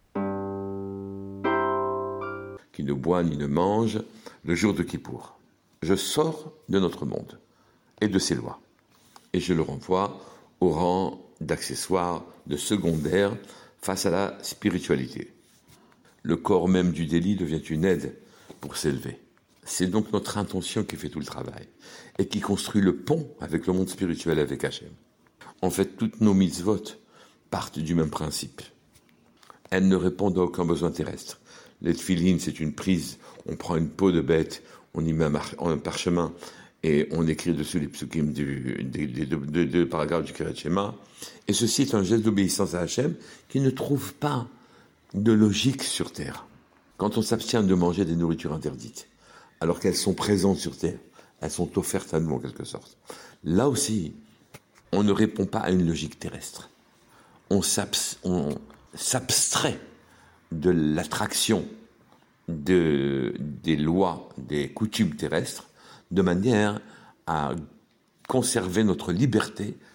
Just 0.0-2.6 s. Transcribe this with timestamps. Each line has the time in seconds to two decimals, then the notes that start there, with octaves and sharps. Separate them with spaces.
0.15 G2
1.44 E4 G4 C5 G5 A#5 C6
2.21 D6 F6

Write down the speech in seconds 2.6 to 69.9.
qui ne boit ni ne mange le jour de Kippour. Je sors de notre monde et de ses lois. Et je le renvoie au rang d'accessoire, de secondaire face à la spiritualité. Le corps même du délit devient une aide pour s'élever. C'est donc notre intention qui fait tout le travail et qui construit le pont avec le monde spirituel, avec Hachem. En fait, toutes nos mitzvot partent du même principe. Elles ne répondent à aucun besoin terrestre. Les c'est une prise. On prend une peau de bête, on y met un, parchemin et on écrit dessus les psukim des, deux, paragraphes du Kirat Shema. Et ceci est un geste d'obéissance à Hachem qui ne trouve pas de logique sur terre. Quand on s'abstient de manger des nourritures interdites, alors qu'elles sont présentes sur terre, elles sont offertes à nous en quelque sorte. Là aussi, on ne répond pas à une logique terrestre. On s'abstrait de l'attraction de, des lois, des coutumes terrestres, de manière à conserver notre liberté